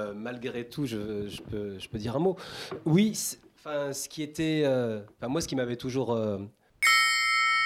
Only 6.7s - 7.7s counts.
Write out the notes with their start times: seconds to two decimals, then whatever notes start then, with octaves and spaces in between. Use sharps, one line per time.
6.83 E6 A#6 C7 C#7